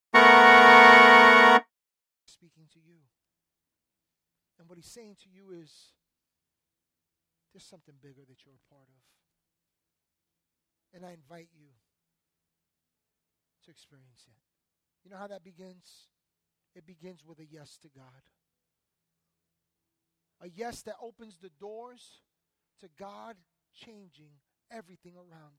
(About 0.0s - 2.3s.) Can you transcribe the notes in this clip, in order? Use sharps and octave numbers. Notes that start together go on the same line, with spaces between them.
A3 B3 A#4 F#5 A#5 C#6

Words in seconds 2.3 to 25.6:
speaking to you. And what He's saying to you is, there's something bigger that you're a part of. And I invite you to experience it. You know how that begins? It begins with a yes to God a yes that opens the doors to God changing everything around